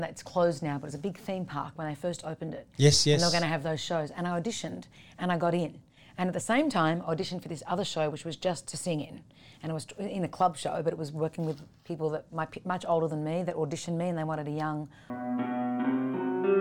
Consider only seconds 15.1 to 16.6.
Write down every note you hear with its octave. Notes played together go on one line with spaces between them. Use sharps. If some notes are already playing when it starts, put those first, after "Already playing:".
Already playing: B2
B2
B2
C3
F#3
G3